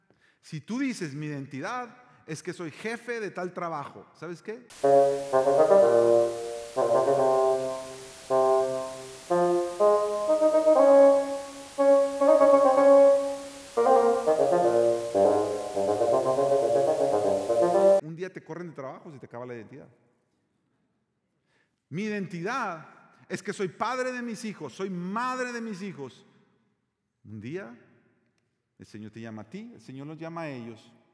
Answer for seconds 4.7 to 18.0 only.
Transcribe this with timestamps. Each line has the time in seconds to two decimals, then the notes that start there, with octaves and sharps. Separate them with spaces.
4.84 C#3
5.32 C3
5.46 C#3
5.58 D#3
5.70 G3
5.82 A#2
6.77 C3
6.82 A#2
6.94 C3
7.06 C#3
7.18 C3
8.30 C3
9.30 F3
9.80 G#3
10.29 D#4
10.42 D#4
10.54 D#4
10.67 D#4
10.75 C4
10.79 C#4
11.79 C#4
12.21 C#4
12.28 D#4
12.40 C#4
12.53 C#4
12.65 C4
12.77 C#4
13.77 A#3
13.86 C4
13.96 A#3
14.27 D#3
14.39 C#3
14.51 F3
14.64 A#2
15.14 G2
15.25 G#2
15.75 G2
15.87 G#2
16.00 A#2
16.12 C3
16.25 C3
16.37 C#3
16.50 C#3
16.62 A#2
16.75 C#3
16.87 D#3
16.99 C#3
17.12 G#2
17.24 G2
17.49 A#2
17.62 F3
17.74 G3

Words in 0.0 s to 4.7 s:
Si tú dices mi identidad es que soy jefe de tal trabajo, ¿sabes qué?